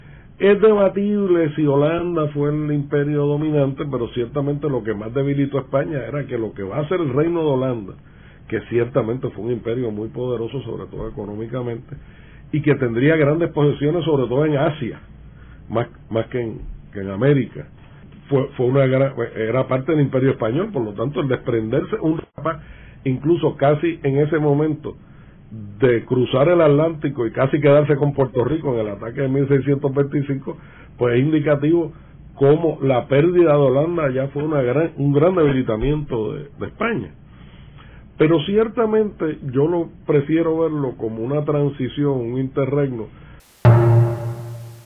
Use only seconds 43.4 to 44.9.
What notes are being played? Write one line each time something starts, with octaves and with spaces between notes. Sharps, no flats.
A#2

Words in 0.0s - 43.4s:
Es debatible si Holanda fue el imperio dominante, pero ciertamente lo que más debilitó a España era que lo que va a ser el reino de Holanda, que ciertamente fue un imperio muy poderoso, sobre todo económicamente, y que tendría grandes posesiones, sobre todo en Asia, más, más que en América. Fue, fue una era parte del imperio español, por lo tanto el desprenderse un incluso casi en ese momento, de cruzar el Atlántico y casi quedarse con Puerto Rico en el ataque de 1625, pues es indicativo cómo la pérdida de Holanda ya fue una gran, un gran debilitamiento de España. Pero ciertamente yo lo prefiero verlo como una transición, un interregno,